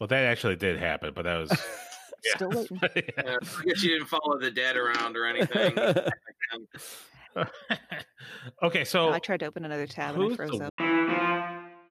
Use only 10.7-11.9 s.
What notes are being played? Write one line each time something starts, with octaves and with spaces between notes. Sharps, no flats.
E3
F3